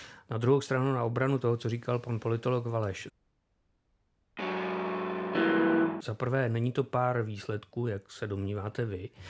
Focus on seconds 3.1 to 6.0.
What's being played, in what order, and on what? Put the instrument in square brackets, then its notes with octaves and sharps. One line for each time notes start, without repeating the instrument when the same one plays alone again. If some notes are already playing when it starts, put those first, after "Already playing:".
[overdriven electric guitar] G#2 F#3
[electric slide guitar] E3 G3 A#3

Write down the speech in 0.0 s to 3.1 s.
Na druhou stranu na obranu toho, co říkal pan politolog Valeš.